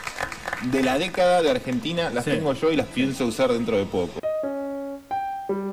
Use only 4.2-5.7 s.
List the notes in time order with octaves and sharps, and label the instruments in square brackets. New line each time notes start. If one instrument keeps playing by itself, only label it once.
[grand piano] D#5
C#4
G5
G3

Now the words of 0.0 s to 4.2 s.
de la década de Argentina las Sí. tengo yo y las pienso usar dentro de poco.